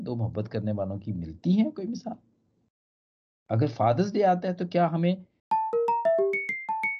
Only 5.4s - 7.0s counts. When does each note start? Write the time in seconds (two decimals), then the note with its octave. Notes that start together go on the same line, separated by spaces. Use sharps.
5.51 A5
5.73 A#4
5.88 A#5
6.05 E5
6.19 G4
6.33 C#7
6.49 C7
6.69 A5
6.83 C#7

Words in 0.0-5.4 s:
दो मोहब्बत करने वालों की मिलती है कोई मिसाल? अगर फादर्स डे आता है तो क्या हमें